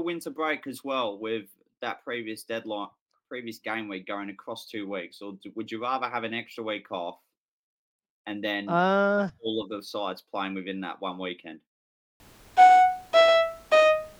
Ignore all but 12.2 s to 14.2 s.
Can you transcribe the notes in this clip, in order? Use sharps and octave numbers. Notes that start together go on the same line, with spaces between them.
F#5
E5
D#5